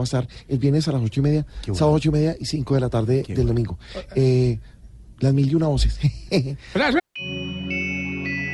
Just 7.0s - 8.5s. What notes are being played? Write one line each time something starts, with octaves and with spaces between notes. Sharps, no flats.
E2 C#3 F#3 C#4 D#7 F#7
C#7 E7
B6 D#7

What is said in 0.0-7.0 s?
estar el viernes a las ocho y media, bueno. sábado ocho y media y cinco de la tarde del domingo. Eh, las mil y una voces. Pero